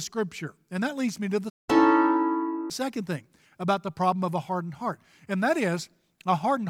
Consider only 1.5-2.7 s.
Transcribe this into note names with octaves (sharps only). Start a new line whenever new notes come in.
C#4 D#4 E4 A4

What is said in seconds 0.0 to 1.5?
scripture. And that leads me to the